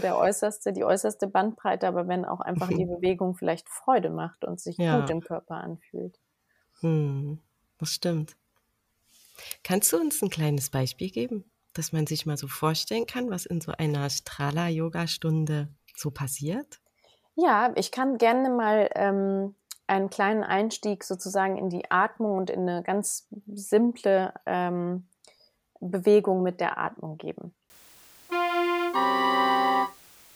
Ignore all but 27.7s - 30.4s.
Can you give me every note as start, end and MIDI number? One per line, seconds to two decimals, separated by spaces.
28.31 28.88 65
28.94 29.85 42
28.94 29.82 60
28.94 29.82 67
28.94 29.85 73
28.94 29.85 83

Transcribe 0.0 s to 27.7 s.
der äußerste, die äußerste Bandbreite, aber wenn auch einfach die Bewegung vielleicht Freude macht und sich ja. gut im Körper anfühlt. Hm, das stimmt. Kannst du uns ein kleines Beispiel geben, dass man sich mal so vorstellen kann, was in so einer Strala-Yoga-Stunde so passiert? Ja, ich kann gerne mal ähm, einen kleinen Einstieg sozusagen in die Atmung und in eine ganz simple ähm, Bewegung mit der Atmung geben.